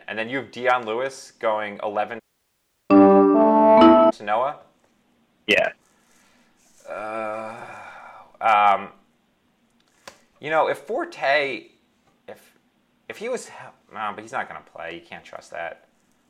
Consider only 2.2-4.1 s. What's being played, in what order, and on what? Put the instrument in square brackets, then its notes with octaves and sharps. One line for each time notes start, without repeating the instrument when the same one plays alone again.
[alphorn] G3 [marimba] D4
[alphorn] A3
[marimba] B3 E4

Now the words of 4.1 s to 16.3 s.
to Noah. Yeah, Uh, um, you know, if Forte, if if he was, no, but he's not going to play. You can't trust that.